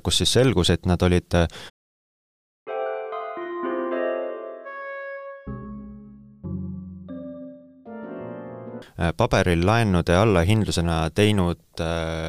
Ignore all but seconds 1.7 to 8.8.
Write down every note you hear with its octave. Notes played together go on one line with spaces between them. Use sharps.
G4 A4 C5 E5 F#5 G5
F#6
E5 F5 C6 D#6
F4 C6
C4 E4 F4 G4 G#4 C5
G4 A4 C5 C#5 D#5 E5
C#5
B1 C3 G#3
F2 C#3 E3 F#3
C4 D5
A3 A4 A#4 D5 F5
F3 B3 C#4 D4 F#4 C5
A#2 F3 G#4
C3
A#3 B3 A4 B4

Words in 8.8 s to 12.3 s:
paberil laenude allahindlusena teinud,